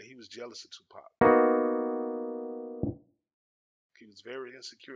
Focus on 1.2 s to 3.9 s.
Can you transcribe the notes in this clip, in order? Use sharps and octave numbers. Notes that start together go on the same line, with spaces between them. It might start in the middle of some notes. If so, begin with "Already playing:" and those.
A#3 B3 D#4 F#4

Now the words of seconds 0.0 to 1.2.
he was jealous of Tupac.